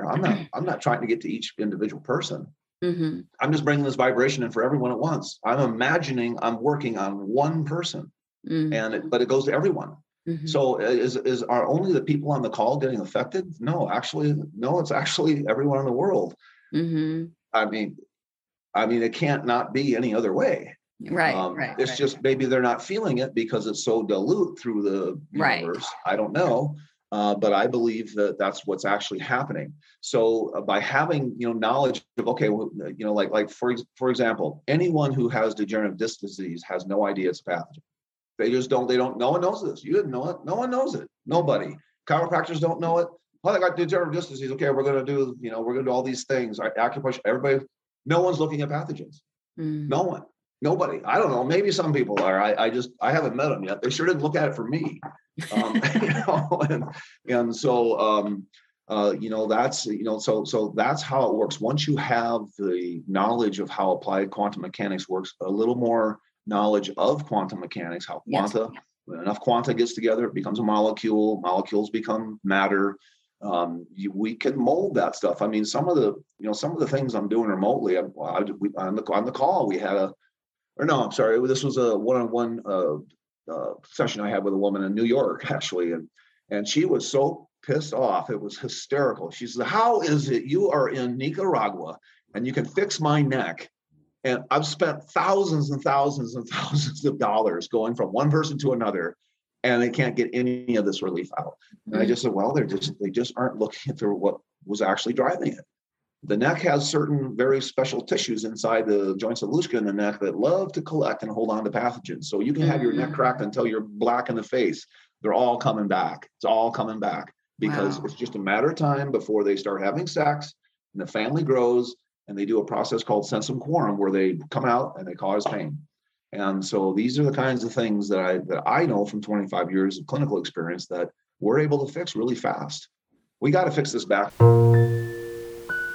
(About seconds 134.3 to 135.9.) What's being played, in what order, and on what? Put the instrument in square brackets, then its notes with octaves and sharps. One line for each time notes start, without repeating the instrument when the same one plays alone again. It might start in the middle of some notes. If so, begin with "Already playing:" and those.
[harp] A#2
A6
F#6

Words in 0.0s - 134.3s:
I'm not I'm not trying to get to each individual person. Mm-hmm. I'm just bringing this vibration in for everyone at once. I'm imagining I'm working on one person, mm-hmm. and it, but it goes to everyone. Mm-hmm. So is is are only the people on the call getting affected? No, actually, no. It's actually everyone in the world. Mm-hmm. I mean, I mean, it can't not be any other way. Right, um, right. It's right. just maybe they're not feeling it because it's so dilute through the universe. Right. I don't know. Uh, but I believe that that's what's actually happening. So uh, by having you know knowledge of okay, well, you know like like for for example, anyone who has degenerative disc disease has no idea it's a pathogen. They just don't. They don't. No one knows this. You didn't know it. No one knows it. Nobody. Chiropractors don't know it. Oh, I got degenerative disc disease. Okay, we're going to do you know we're going to do all these things. Acupuncture. Everybody. No one's looking at pathogens. Mm. No one. Nobody. I don't know. Maybe some people are. I, I just I haven't met them yet. They sure didn't look at it for me. Um, you know, and, and so um, uh, you know that's you know so so that's how it works. Once you have the knowledge of how applied quantum mechanics works, a little more knowledge of quantum mechanics, how quanta yes. when enough quanta gets together, it becomes a molecule. Molecules become matter. Um, you, we can mold that stuff. I mean, some of the you know some of the things I'm doing remotely. I, I, we, on the on the call we had a or no, I'm sorry. This was a one-on-one uh, uh, session I had with a woman in New York, actually, and and she was so pissed off. It was hysterical. She said, "How is it you are in Nicaragua and you can fix my neck?" And I've spent thousands and thousands and thousands of dollars going from one person to another, and they can't get any of this relief out. And I mm. just said, "Well, they're just they just aren't looking at what was actually driving it." The neck has certain very special tissues inside the joints of Luschka in the neck that love to collect and hold on to pathogens. So you can have your neck mm. cracked until you're black in the face. They're all coming back. It's all coming back because wow. it's just a matter of time before they start having sex. and the family grows and they do a process called sensing quorum where they come out and they cause pain. And so these are the kinds of things that I that I know from 25 years of clinical experience that we're able to fix really fast. We got to fix this back